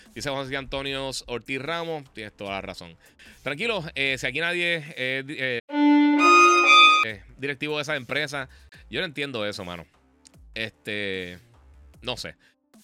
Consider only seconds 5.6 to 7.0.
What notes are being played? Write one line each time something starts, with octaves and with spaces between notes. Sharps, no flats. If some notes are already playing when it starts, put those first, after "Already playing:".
D4
F4 D#6
D6 D#6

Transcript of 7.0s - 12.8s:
directivo de esa empresa, yo no entiendo eso, mano. Este. No sé.